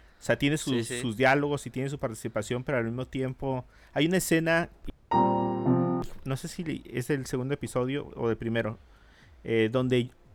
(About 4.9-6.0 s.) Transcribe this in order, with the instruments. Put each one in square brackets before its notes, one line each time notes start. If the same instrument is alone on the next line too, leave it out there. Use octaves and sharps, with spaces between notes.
[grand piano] A#2 G3 C4 A#5
C3 F3 C4